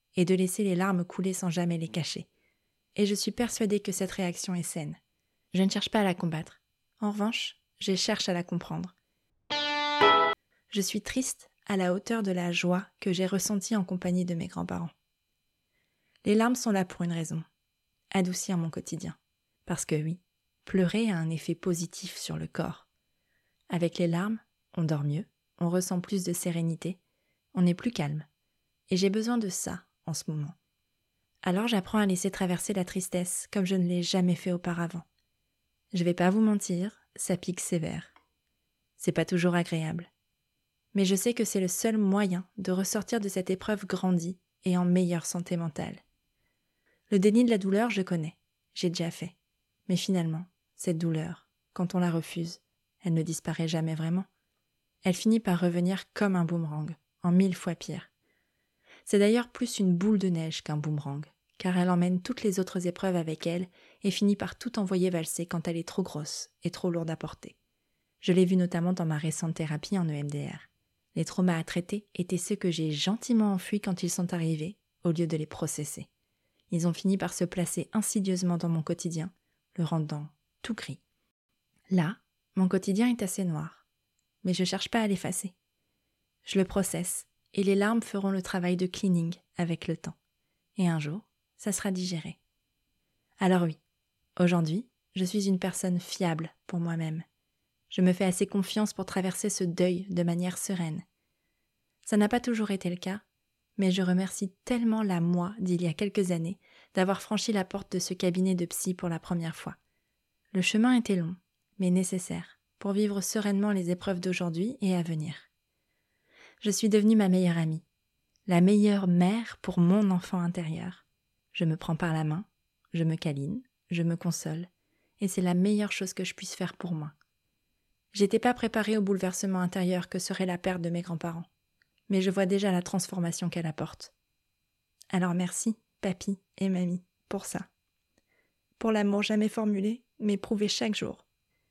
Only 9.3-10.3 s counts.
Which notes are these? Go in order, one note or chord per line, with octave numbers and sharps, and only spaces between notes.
D4
G#4 B4 E5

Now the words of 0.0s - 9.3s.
et de laisser les larmes couler sans jamais les cacher. Et je suis persuadée que cette réaction est saine. Je ne cherche pas à la combattre. En revanche, je cherche à la comprendre.